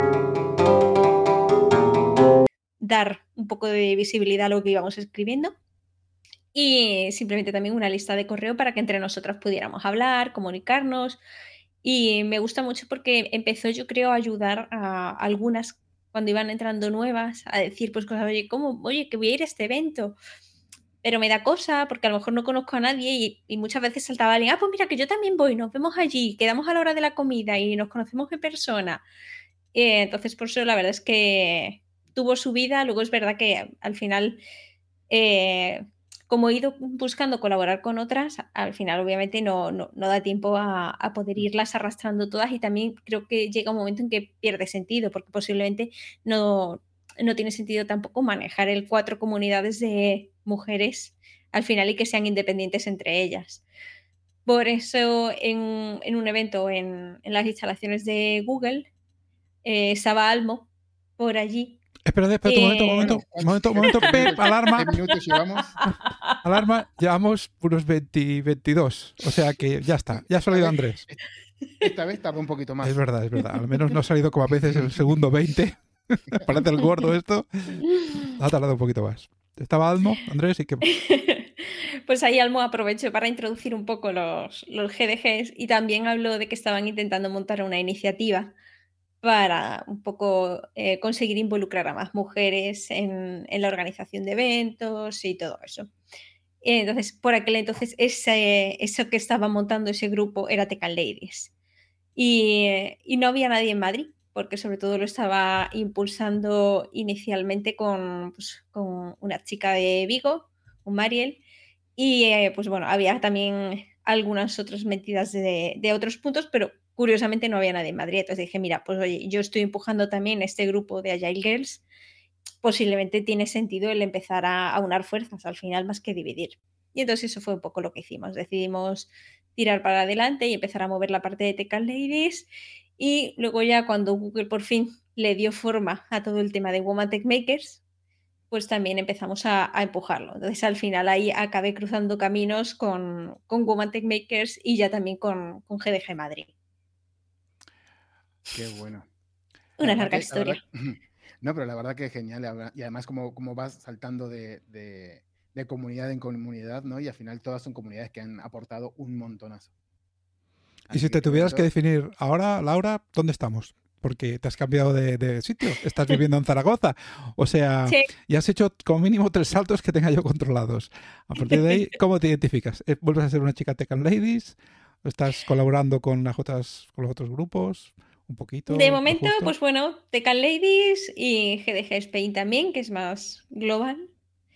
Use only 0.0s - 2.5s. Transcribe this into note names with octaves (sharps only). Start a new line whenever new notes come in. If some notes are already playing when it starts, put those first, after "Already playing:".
Already playing: G2 C#3 C#4
E3
E3
G2 F3
G3
G2
G3
E3
E3 G3
E2
E2 A#2 A#3
E3
C3 E3 C4